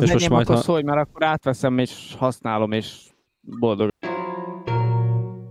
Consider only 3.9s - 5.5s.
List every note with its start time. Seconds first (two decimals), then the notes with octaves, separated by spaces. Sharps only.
4.03 F3 F#3 E4
4.67 A#2 F#3 A#4